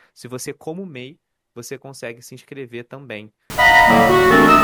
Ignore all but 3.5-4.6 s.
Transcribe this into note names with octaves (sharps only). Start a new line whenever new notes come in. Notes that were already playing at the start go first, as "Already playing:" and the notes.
D#5 F5 F#5 A#5 B5
A2 D3 F#3 G3 A#3
F#4
E3 A3 C4 D4 A4 A#4
D#5 E5 A#5 D#6 E6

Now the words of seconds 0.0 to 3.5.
Se você como MEI, você consegue se inscrever também,